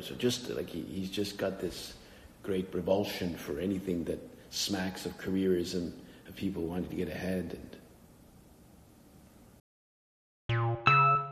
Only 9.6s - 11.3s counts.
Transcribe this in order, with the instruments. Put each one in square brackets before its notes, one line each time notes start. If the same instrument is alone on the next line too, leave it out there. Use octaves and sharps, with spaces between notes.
[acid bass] A#2
[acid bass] C#3 [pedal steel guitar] E6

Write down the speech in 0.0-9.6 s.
So just like he, he's just got this great revulsion for anything that smacks of careerism, of people wanting to get ahead. And